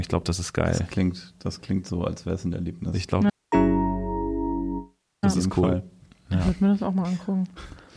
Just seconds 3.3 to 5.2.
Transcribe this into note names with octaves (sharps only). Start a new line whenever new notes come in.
G1 F#3 C#4 E4 G#4 A#5